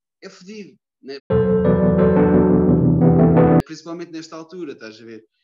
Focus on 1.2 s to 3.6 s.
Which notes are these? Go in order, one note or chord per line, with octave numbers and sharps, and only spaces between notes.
E2 B2 F#3 A4 C5
E2 B2 F#3 B4 D5
E2 B2 F#3 A4 C5
B3 D4
E2 B2 F#3
E2 C3 E3
E2 C3 E3 B3
A3 C4
C3 E3 B3 D4